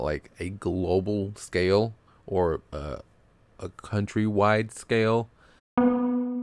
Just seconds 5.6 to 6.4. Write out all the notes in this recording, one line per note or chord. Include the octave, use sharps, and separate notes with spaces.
B3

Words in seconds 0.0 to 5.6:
like a global scale or uh, a countrywide scale,